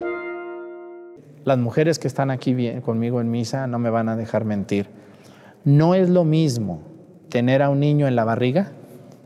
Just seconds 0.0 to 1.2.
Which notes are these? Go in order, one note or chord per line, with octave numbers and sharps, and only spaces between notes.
F4 A#4 D#5 F5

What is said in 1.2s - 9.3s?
las mujeres que están aquí conmigo en misa no me van a dejar mentir. No es lo mismo tener a un niño en la barriga